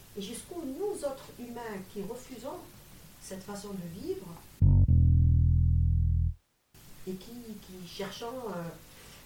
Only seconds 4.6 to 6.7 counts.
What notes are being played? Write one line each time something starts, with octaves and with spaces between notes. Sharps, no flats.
F#1
E1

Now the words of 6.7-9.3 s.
et qui, qui cherchant, euh,